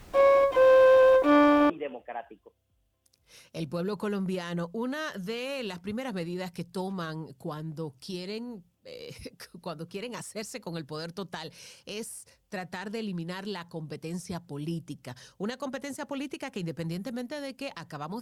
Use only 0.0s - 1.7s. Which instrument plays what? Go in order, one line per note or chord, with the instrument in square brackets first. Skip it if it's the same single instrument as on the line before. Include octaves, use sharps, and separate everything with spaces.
[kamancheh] C#5
C5
D4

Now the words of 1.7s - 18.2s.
y democrático. El pueblo colombiano, una de las primeras medidas que toman cuando quieren eh, cuando quieren hacerse con el poder total es tratar de eliminar la competencia política. Una competencia política que independientemente de que acabamos